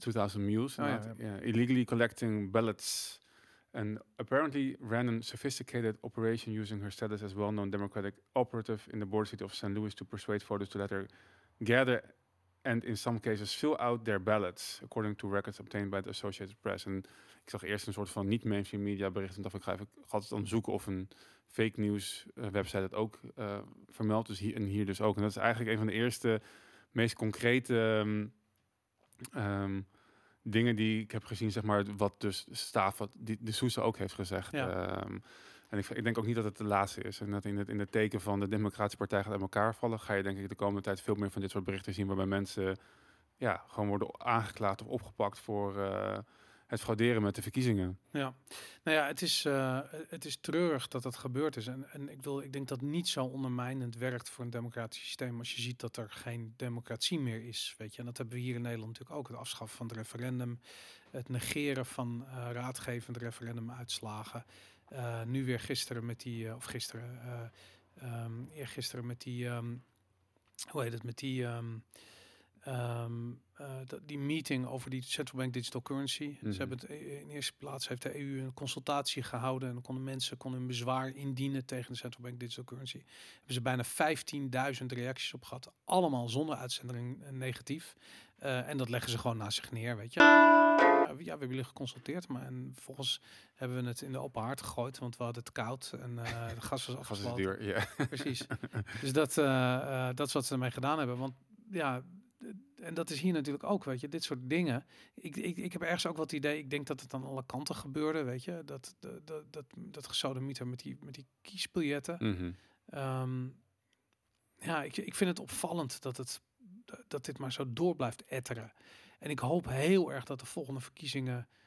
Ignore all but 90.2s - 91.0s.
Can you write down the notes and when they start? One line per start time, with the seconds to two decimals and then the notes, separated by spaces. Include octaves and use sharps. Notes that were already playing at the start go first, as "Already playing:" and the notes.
Already playing: D4 E4
90.78 C#3 F3 A3